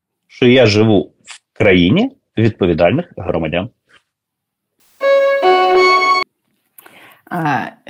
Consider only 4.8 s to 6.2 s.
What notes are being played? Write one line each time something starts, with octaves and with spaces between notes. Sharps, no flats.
C#5
F#4
C#6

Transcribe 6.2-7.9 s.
Е,